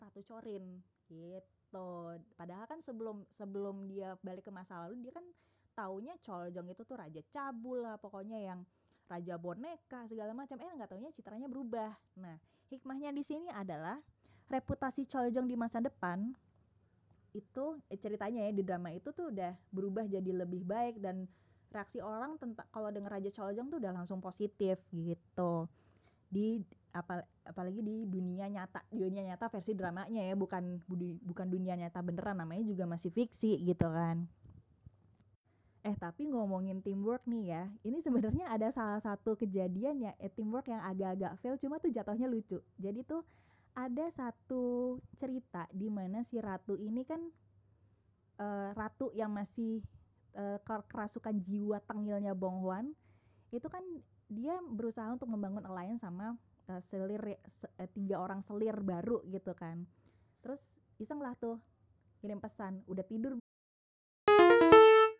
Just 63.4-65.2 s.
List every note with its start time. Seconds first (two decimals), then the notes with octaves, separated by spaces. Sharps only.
64.28 G#4
64.39 F4
64.50 A#4
64.61 E4
64.72 A4